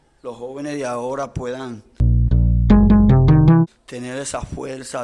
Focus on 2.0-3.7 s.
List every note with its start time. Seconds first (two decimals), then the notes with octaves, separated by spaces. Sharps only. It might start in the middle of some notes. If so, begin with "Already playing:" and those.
Already playing: A#1
2.31 A#1
2.70 F#1 G#3
2.90 G#3
3.09 C3
3.28 D#3
3.48 E3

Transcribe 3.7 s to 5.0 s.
tener esa fuerza